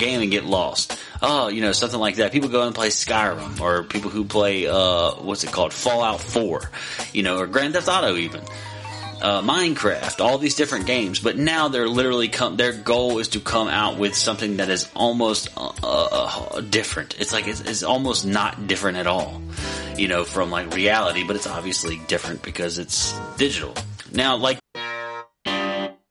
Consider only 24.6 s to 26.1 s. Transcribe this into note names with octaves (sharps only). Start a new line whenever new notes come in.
A#2 A#4
F#2 G3 D4 F4 D5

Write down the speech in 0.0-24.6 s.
game and get lost. Oh, you know, something like that. People go and play Skyrim or people who play, uh, what's it called? Fallout 4, you know, or Grand Theft Auto even uh, Minecraft, all these different games, but now they're literally come. Their goal is to come out with something that is almost uh, uh, different. It's like it's, it's, almost not different at all, you know, from like reality, but it's obviously different because it's digital. Now, like